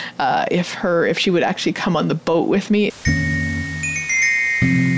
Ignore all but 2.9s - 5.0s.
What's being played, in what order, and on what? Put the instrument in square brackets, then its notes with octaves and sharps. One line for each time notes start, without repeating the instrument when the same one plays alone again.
[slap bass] F2 D#3 A#3 C#4 [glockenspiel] A#6 C#7
[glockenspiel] D#7
C#7
C7
A#6 C#7
[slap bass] C3 F3 C4